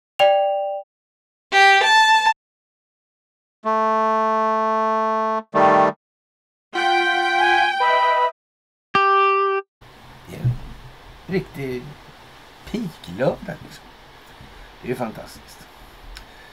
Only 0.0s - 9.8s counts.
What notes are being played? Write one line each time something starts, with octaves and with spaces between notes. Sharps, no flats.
D5 G5 F7
G4
A5
A3
D#3 G3 A3
F4 F#5 G5 B6
G#5
B4 D#5 E5 B5
G4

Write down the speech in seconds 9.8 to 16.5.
det är en riktig piklördag. Liksom. Det är ju fantastiskt.